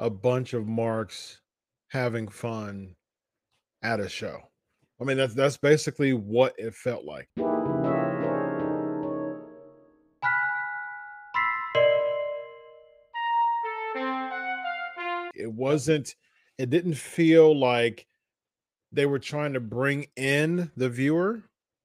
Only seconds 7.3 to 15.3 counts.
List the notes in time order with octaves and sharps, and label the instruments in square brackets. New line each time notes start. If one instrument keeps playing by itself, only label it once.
[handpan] A#3 D#4 E4 G4 G#4 B4
C#3 F3
F4 G4 A4 C#5 D#5 E5
D4 D#4 G#4 A#4 C5 C#5
D#4 A4
C#5
[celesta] G#5 B5 F6 F#6 B6
B5 C6 E6 A6 B6 C7
A#4 D5 D#5 C6 C7 F#7
[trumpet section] A#5
A4
C4
F#5
F5
F4